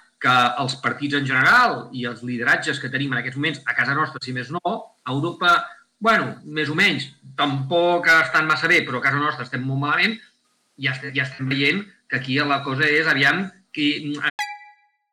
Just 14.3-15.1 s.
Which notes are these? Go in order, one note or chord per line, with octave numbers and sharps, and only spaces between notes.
G#5 B6 D7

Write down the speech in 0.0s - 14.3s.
que els partits en general i els lideratges que tenim en aquests moments a casa nostra, si més no, a Europa, bueno, més o menys, tampoc estan massa bé, però a casa nostra estem molt malament, ja, ja estem veient que aquí la cosa és, aviam, qui,